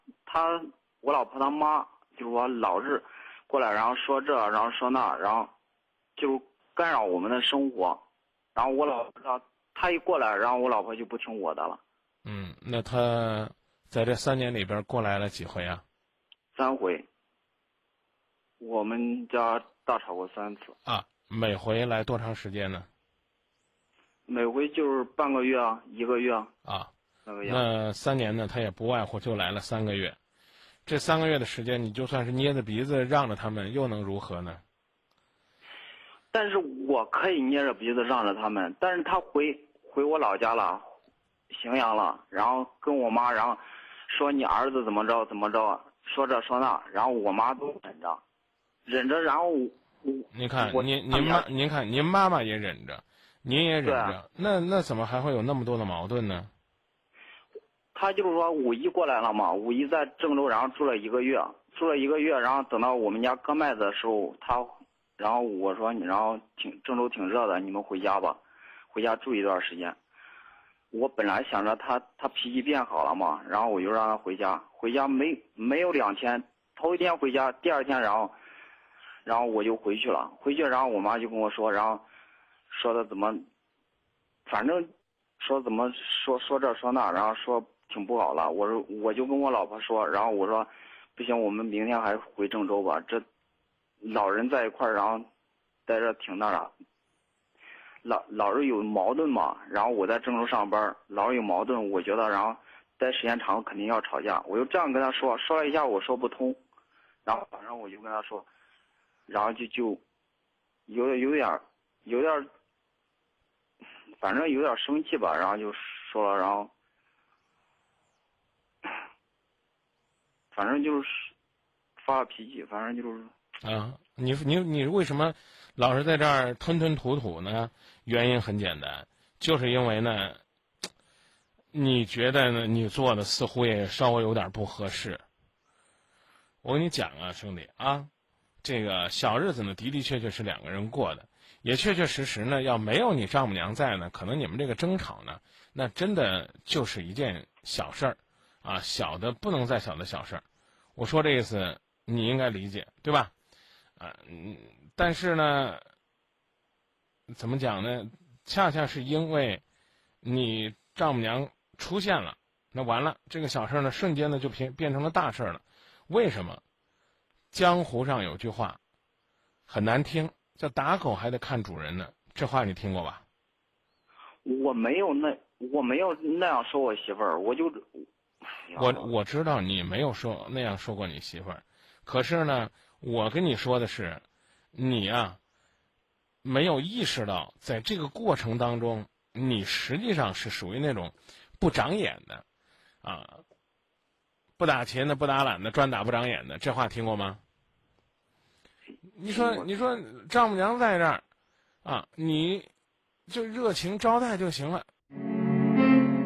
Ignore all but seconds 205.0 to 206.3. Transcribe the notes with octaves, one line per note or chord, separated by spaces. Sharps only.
C#3 F#3 A3
C4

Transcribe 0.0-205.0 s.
他我老婆他妈就是说老是过来，然后说这，然后说那，然后就干扰我们的生活，然后我老他他一过来，然后我老婆就不听我的了。嗯，那他。在这三年里边过来了几回啊？三回。我们家大吵过三次。啊，每回来多长时间呢？每回就是半个月啊，一个月啊。那个那三年呢？他也不外乎就来了三个月。这三个月的时间，你就算是捏着鼻子让着他们，又能如何呢？但是我可以捏着鼻子让着他们，但是他回回我老家了，荥阳了，然后跟我妈，然后。说你儿子怎么着怎么着，说这说那，然后我妈都忍着，忍着，然后我，您看您您妈，您看您妈妈也忍着，您也忍着，那那怎么还会有那么多的矛盾呢？他就是说五一过来了嘛，五一在郑州，然后住了一个月，住了一个月，然后等到我们家割麦子的时候，他，然后我说你，然后挺郑州挺热的，你们回家吧，回家住一段时间。我本来想着他他脾气变好了嘛，然后我就让他回家。回家没没有两天，头一天回家，第二天然后，然后我就回去了。回去然后我妈就跟我说，然后说的怎么，反正说怎么说说这说那，然后说挺不好了。我说我就跟我老婆说，然后我说不行，我们明天还回郑州吧。这老人在一块儿，然后待着挺那啥。老老是有矛盾嘛，然后我在郑州上班，老是有矛盾，我觉得然后待时间长肯定要吵架，我就这样跟他说，说了一下我说不通，然后晚上我就跟他说，然后就就有点有点有点，反正有点生气吧，然后就说了，然后反正就是发脾气，反正就是啊，你你你为什么老是在这儿吞吞吐吐呢？原因很简单，就是因为呢，你觉得呢，你做的似乎也稍微有点不合适。我跟你讲啊，兄弟啊，这个小日子呢，的的确确是两个人过的，也确确实实呢，要没有你丈母娘在呢，可能你们这个争吵呢，那真的就是一件小事儿，啊，小的不能再小的小事儿。我说这意思，你应该理解，对吧？啊，嗯，但是呢，怎么讲呢？恰恰是因为你丈母娘出现了，那完了，这个小事儿呢，瞬间呢就变变成了大事了。为什么？江湖上有句话很难听，叫“打狗还得看主人呢”。这话你听过吧？我没有那我没有那样说我媳妇儿，我就我我知道你没有说那样说过你媳妇儿，可是呢，我跟你说的是，你啊没有意识到，在这个过程当中，你实际上是属于那种不长眼的啊。不打勤的，不打懒的，专打不长眼的，这话听过吗？你说，你说丈母娘在这儿，啊，你就热情招待就行了。